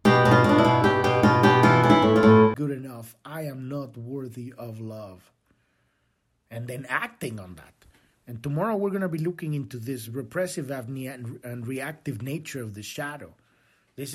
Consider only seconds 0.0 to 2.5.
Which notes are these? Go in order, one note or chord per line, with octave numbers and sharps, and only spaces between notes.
B2 G4
B2
F4
B2 D4
E4
B2
B2 G4
B2 G4
B2 F4
B2 G4
E3 F4
E3
E4
A2
F4
A2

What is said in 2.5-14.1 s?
good enough, I am not worthy of love, and then acting on that. And tomorrow we're going to be looking into this repressive apnea and, and, reactive nature of the shadow. This